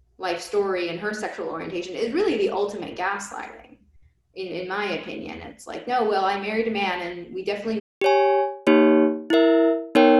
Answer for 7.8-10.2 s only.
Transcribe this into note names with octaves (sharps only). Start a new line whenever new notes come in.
G4 C#5 G#5
A#3 D#4 G4 C#5
E4 A#4 E5
B3 D#4 A#4 C#5 G5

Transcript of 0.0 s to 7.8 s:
life story and her sexual orientation is really the ultimate gaslighting. In, in my opinion, it's like, no, well, I married a man and we definitely